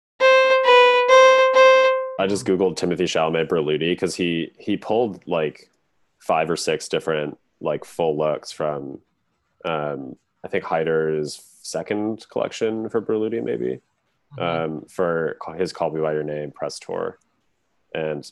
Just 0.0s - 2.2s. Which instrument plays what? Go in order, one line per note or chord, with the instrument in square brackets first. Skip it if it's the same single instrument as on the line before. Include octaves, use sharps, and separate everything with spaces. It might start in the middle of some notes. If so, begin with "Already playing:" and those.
[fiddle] C5
B4
C5
C5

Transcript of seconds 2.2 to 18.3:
I just googled Timothy Chalamet Berluti because he he pulled like five or six different like full looks from um, I think Haider's second collection for Berluti maybe um, for his Call Me by Your Name press tour, And